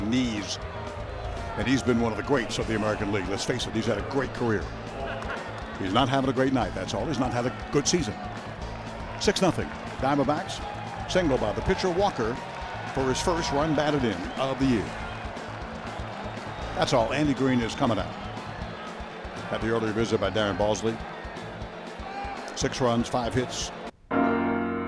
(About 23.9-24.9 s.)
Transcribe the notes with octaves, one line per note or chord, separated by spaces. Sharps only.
F#2 D#3 A#3 F4 A#4